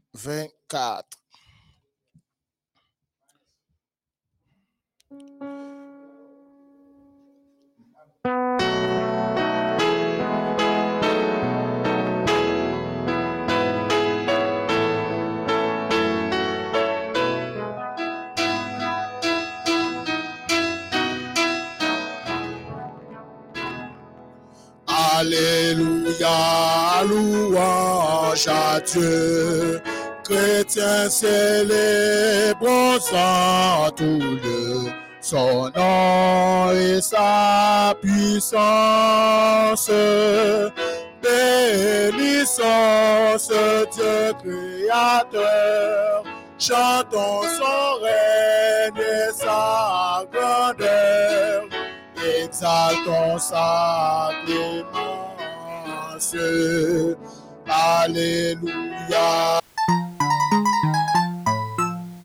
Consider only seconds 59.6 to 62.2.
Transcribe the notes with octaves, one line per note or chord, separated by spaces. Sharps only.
A5
F3 A#5
D3 B5
A#5
B5
G#3 A#5
B5
A#5
D#3
G#5
G#5
F3 A5
A2 B5
F3 E6